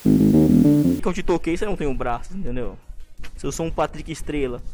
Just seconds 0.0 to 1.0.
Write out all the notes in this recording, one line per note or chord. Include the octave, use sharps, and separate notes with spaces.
G#1
G#1
D#2
E1
D3
F2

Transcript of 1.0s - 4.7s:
que eu te toquei se eu não tenho braço, entendeu? Se eu sou um Patrick Estrela,